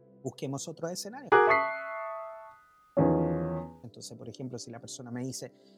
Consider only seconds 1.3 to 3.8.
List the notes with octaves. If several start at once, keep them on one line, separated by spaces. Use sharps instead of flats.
F#4 G#4 A#4 D6 F#6
E5 A5 C#6 D#6 B6 C7
E2 D#3 F3 C#4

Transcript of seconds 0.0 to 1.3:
Busquemos otro escenario.